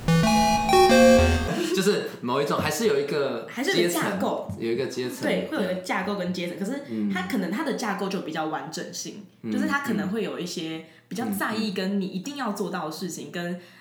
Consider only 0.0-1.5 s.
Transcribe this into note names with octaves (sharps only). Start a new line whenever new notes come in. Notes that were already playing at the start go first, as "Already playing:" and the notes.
E3
A3 G#5
F#4 G5
A#3 C5
E2